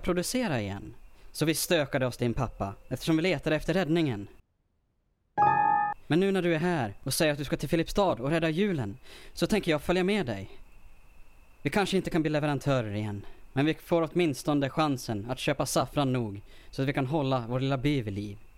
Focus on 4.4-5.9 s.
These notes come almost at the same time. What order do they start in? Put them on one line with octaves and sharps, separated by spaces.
G#5 D#6 A5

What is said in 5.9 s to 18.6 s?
Men nu när du är här och säger att du ska till Filipstad och rädda julen så tänker jag följa med dig. Vi kanske inte kan bli leverantörer igen, men vi får åtminstone chansen att köpa saffran nog så att vi kan hålla vår lilla by vid liv.